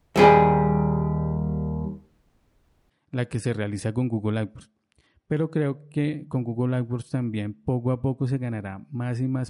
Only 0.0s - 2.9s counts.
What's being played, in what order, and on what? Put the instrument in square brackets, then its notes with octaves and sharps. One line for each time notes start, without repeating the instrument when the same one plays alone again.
[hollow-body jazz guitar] D#2 G3 G#4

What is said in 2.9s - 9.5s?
la que se realiza con Google AdWords pero creo que con Google AdWords también poco a poco se ganará más y más